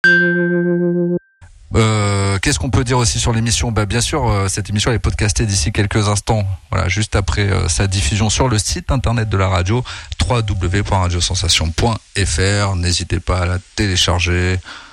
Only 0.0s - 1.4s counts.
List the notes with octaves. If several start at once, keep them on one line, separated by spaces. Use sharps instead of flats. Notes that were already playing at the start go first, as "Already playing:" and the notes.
F3 G6